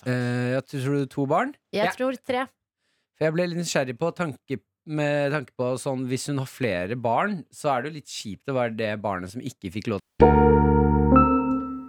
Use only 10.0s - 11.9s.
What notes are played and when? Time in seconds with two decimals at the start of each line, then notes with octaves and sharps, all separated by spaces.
10.20 D2 A4 A#4 F#5
11.12 C4 E6